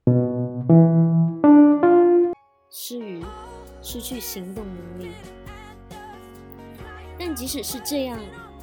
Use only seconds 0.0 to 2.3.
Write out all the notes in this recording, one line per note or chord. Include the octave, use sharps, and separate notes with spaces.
B2
E3
D4
F4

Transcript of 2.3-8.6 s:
失语、失去行动能力。但即使是这样，